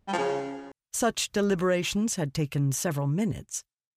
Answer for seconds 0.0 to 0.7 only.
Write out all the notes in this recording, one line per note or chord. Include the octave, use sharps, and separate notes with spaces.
G3
F3
C#3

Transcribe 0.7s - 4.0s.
such deliberations had taken several minutes.